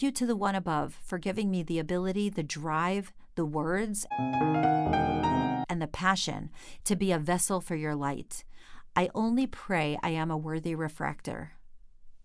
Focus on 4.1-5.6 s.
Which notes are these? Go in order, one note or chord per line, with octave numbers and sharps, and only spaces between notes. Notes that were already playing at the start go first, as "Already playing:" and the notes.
Already playing: G#5
C3
G#5
D#3
F5
D#3 F#5
E1
G5
D#3
A#5
C3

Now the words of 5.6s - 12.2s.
and the passion to be a vessel for your light. I only pray I am a worthy refractor.